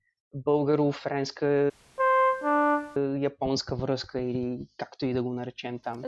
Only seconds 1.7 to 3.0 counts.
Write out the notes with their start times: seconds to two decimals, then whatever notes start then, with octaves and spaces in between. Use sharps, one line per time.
1.99 C5
2.44 D4